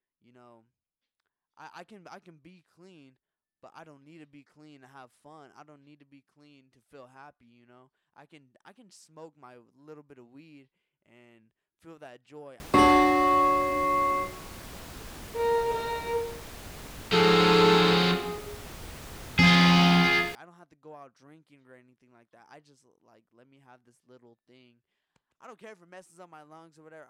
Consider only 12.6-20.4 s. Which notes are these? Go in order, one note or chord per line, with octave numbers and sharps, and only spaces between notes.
F#3 D4 F#4 C#6 C7
A#4
A#4
G#2 F3 F#3 C4 D#4 G#4 A4
F3 C4 F4 G#4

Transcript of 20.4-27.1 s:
I don't have to go out drinking or anything like that. I just like let me have this little thing. I don't care if it messes up my lungs or whatever.